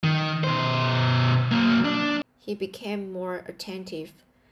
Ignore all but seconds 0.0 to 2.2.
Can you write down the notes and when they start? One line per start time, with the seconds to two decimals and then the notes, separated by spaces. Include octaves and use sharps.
0.04 D#3
0.44 B2 C5
1.52 F#3 A#3
1.85 D4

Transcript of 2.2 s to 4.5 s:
he became more attentive